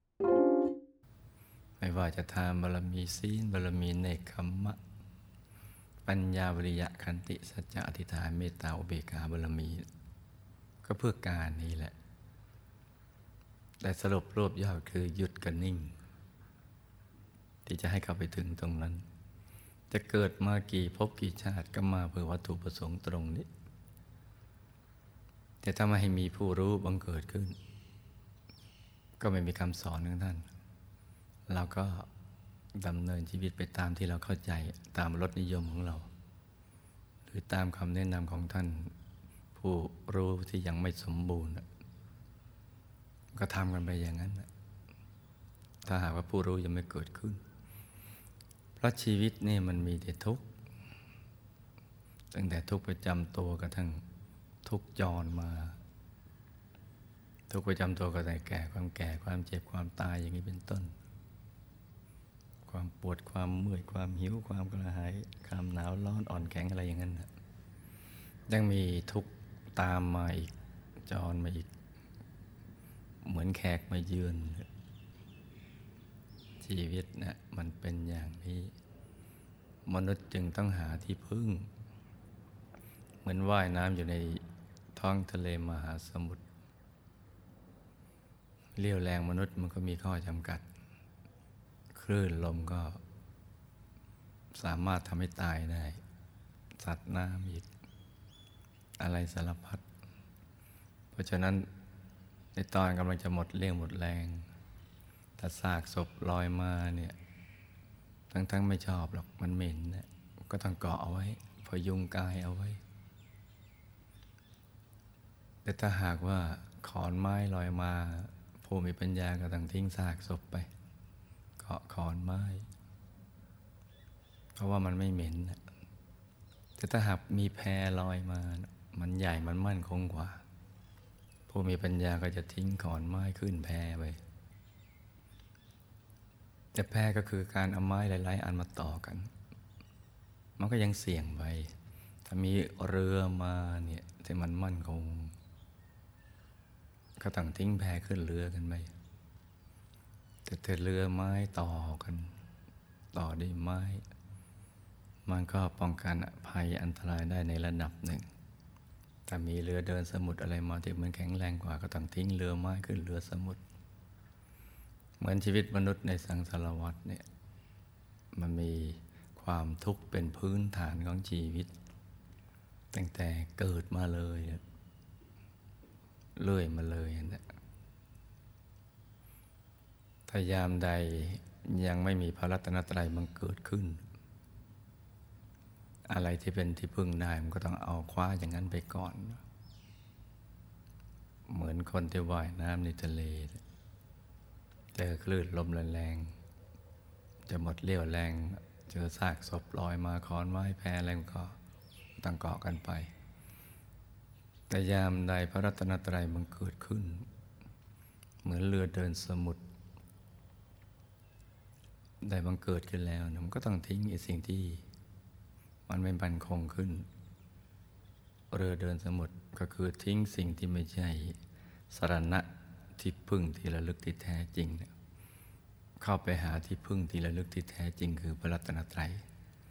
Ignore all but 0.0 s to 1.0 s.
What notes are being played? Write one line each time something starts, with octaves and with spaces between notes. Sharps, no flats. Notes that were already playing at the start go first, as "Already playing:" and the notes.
C#4 D4 F4 G4 C5